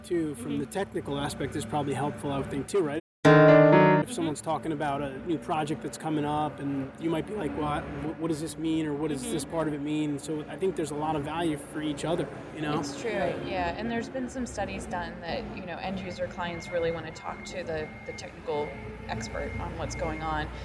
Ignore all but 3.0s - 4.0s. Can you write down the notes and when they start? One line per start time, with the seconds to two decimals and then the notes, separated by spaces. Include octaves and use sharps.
3.25 D3 D#3
3.48 D4
3.72 F#3